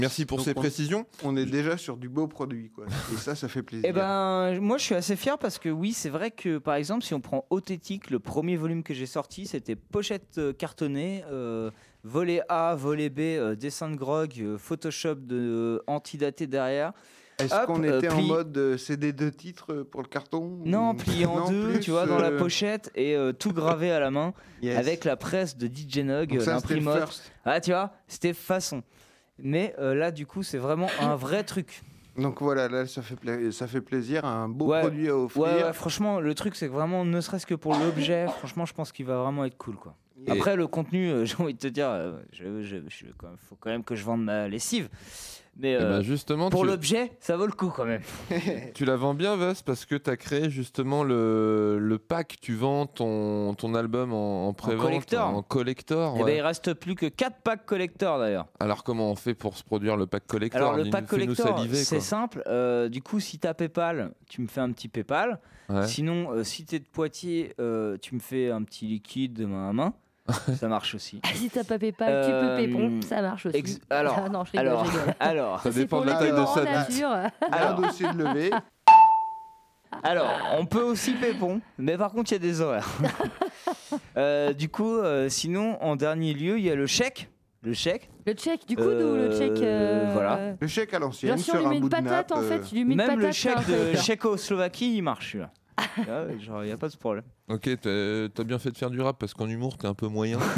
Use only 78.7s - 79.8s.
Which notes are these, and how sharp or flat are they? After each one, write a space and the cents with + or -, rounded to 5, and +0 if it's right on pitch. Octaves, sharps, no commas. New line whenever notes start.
A5 +10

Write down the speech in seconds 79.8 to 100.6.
Alors, on peut aussi pépon, mais par contre, il y a des horaires. Euh, du coup, euh, sinon, en dernier lieu, il y a le chèque. Le chèque. Le check du coude ou le Euh, check euh, voilà. Le chèque à l'ancienne, Genre, si on lui met une patate, en fait, tu lui mets une Même patate. le chèque un de. Tchécoslovaquie, il marche celui-là. Ah ouais, genre, il n'y a pas de problème. Ok, t'as bien fait de faire du rap parce qu'en humour, t'es un peu moyen.